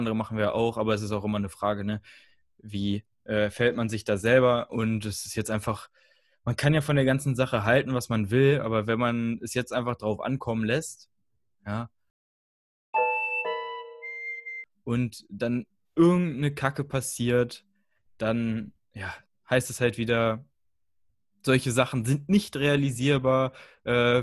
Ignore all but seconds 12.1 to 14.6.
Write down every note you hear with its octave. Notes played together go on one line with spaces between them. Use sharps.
B4 D#5 A5 E7
A#4 D#5 B5
C7
C7